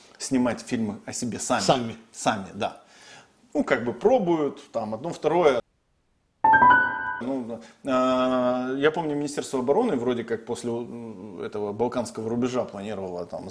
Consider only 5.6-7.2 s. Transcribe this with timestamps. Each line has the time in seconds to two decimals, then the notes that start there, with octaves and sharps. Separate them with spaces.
6.44 A5
6.53 G6
6.62 B5
6.70 F#6